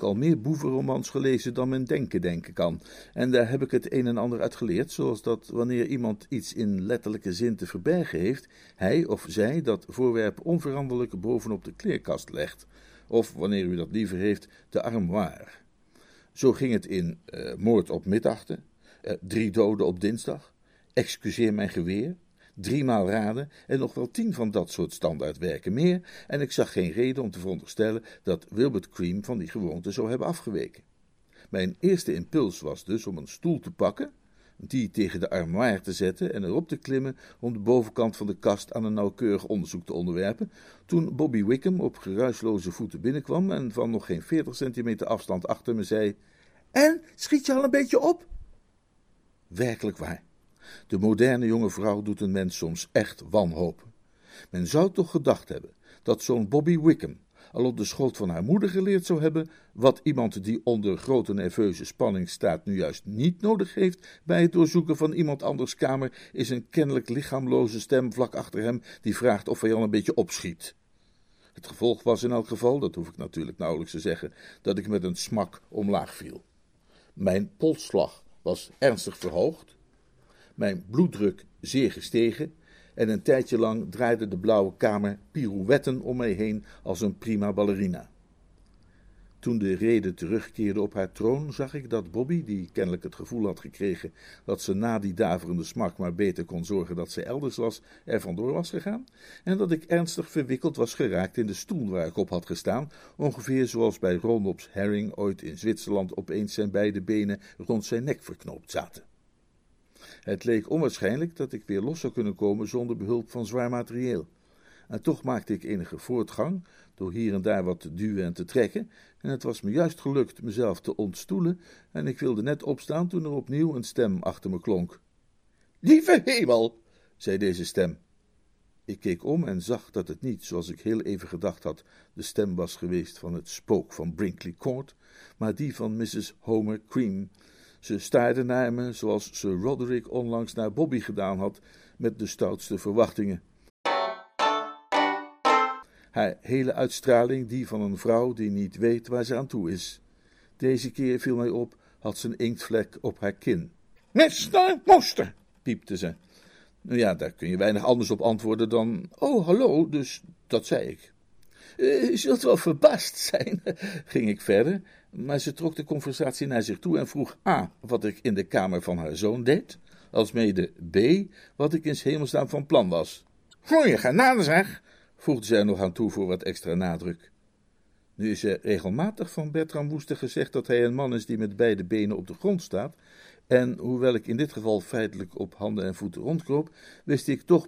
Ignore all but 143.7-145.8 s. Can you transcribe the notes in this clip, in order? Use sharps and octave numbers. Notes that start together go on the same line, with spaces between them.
C3 F#3 A3
D3 A3 D4 A4
G3 D4 F#4
C4 D#4 A4 C5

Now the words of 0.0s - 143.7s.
al meer boevenromans gelezen dan men denken denken kan. En daar heb ik het een en ander uit geleerd, zoals dat wanneer iemand iets in letterlijke zin te verbergen heeft, hij of zij dat voorwerp onveranderlijk bovenop de kleerkast legt. Of, wanneer u dat liever heeft, de armoire. Zo ging het in uh, Moord op middachten, uh, Drie doden op dinsdag, Excuseer mijn geweer, driemaal raden en nog wel tien van dat soort standaardwerken meer, en ik zag geen reden om te veronderstellen dat Wilbert Cream van die gewoonte zou hebben afgeweken. Mijn eerste impuls was dus om een stoel te pakken, die tegen de armoire te zetten en erop te klimmen om de bovenkant van de kast aan een nauwkeurig onderzoek te onderwerpen, toen Bobby Wickham op geruisloze voeten binnenkwam en van nog geen veertig centimeter afstand achter me zei: En, schiet je al een beetje op? Werkelijk waar. De moderne jonge vrouw doet een mens soms echt wanhopen. Men zou toch gedacht hebben dat zo'n Bobby Wickham al op de schoot van haar moeder geleerd zou hebben, wat iemand die onder grote nerveuze spanning staat nu juist niet nodig heeft bij het doorzoeken van iemand anders kamer, is een kennelijk lichaamloze stem vlak achter hem die vraagt of hij al een beetje opschiet. Het gevolg was in elk geval, dat hoef ik natuurlijk nauwelijks te zeggen, dat ik met een smak omlaag viel. Mijn polsslag was ernstig verhoogd, mijn bloeddruk zeer gestegen en een tijdje lang draaide de blauwe kamer pirouetten om mij heen als een prima ballerina. Toen de rede terugkeerde op haar troon, zag ik dat Bobby, die kennelijk het gevoel had gekregen dat ze na die daverende smak maar beter kon zorgen dat ze elders was, er vandoor was gegaan, en dat ik ernstig verwikkeld was geraakt in de stoel waar ik op had gestaan, ongeveer zoals bij Rondops Herring ooit in Zwitserland opeens zijn beide benen rond zijn nek verknoopt zaten. Het leek onwaarschijnlijk dat ik weer los zou kunnen komen zonder behulp van zwaar materieel. En toch maakte ik enige voortgang door hier en daar wat te duwen en te trekken, en het was me juist gelukt mezelf te ontstoelen, en ik wilde net opstaan toen er opnieuw een stem achter me klonk. Lieve hemel, zei deze stem. Ik keek om en zag dat het niet, zoals ik heel even gedacht had, de stem was geweest van het spook van Brinkley Court, maar die van Mrs. Homer Cream, ze staarde naar me zoals Sir Roderick onlangs naar Bobby gedaan had, met de stoutste verwachtingen.